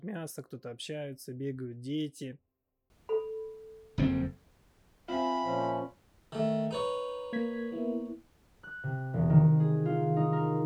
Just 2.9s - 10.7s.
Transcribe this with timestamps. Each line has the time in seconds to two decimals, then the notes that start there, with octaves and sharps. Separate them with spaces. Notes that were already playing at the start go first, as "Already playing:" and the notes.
3.09 A4 B5
3.98 F#1 F2 C4
5.08 C4 F4 E5 G#5 B5
5.44 A#2 F3 C#4
6.32 D#3 A3
6.71 D#4 B4 C#5
7.33 A#3 G#6 B6
7.72 A#3 B3 E4
8.63 F#6
8.83 C3
9.14 E1
9.30 D#3
9.60 G#4
9.86 F4
10.16 D#4
10.33 A#4